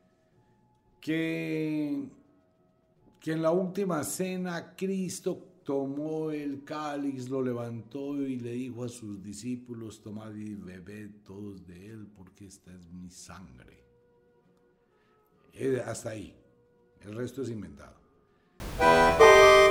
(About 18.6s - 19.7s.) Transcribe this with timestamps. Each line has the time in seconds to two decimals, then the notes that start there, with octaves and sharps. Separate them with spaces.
18.80 E2 E4 B4 G5
19.20 G4 A4 D#5 A5 C6 D6